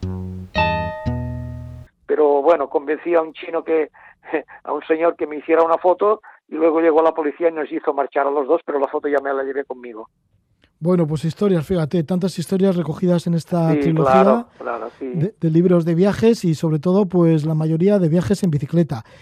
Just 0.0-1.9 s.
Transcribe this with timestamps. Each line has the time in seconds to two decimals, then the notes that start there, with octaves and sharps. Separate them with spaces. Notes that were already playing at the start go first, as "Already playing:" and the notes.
0.02 F#2
0.56 E2 G2 D#5 A5
1.06 E2 B2 B3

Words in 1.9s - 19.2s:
pero bueno, convencí a un chino que, a un señor que me hiciera una foto y luego llegó la policía y nos hizo marchar a los dos, pero la foto ya me la llevé conmigo. Bueno, pues historias, fíjate, tantas historias recogidas en esta trilogía de, libros de viajes y sobre todo, pues la mayoría de viajes en bicicleta.